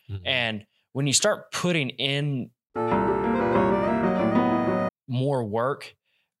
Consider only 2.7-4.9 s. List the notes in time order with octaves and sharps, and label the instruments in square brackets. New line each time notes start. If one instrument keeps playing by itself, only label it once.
[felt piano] A#2 [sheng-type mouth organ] A4
[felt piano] C2
G3
A#3
[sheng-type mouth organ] C5
[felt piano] A#2 [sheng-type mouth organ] B4
[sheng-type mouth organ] C5
[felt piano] C2 [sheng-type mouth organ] C#5
[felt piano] G3 [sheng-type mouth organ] D5
[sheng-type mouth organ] D#5
[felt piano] A#3 [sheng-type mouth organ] E5
[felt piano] F#3 [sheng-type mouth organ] D#5
[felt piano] A2 [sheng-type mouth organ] D5
[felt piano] B3 [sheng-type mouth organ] D#5
[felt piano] E4
F#3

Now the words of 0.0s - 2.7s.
Mhm. And when you start putting in